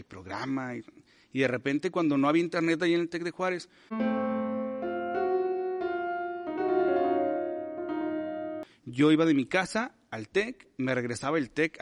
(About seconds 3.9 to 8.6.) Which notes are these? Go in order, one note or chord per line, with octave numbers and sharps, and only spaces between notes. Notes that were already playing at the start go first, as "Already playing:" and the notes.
Already playing: A3
C4
F4
F#4
F4
D#4
F#4
F4
F4
C#4
F4
D#4
F4
D#4
F4